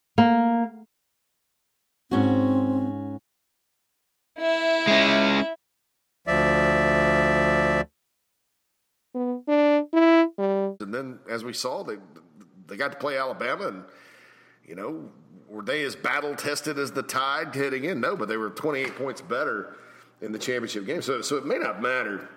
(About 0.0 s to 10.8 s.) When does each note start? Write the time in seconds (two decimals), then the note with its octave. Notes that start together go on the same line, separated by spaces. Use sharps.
0.18 A#3
2.11 G#2 C4 C#4 F#4
4.38 E4 E5
4.87 G#3 C#4
6.27 D2 F3 D5 E5
9.15 B3
9.48 D4
9.93 E4
10.38 G3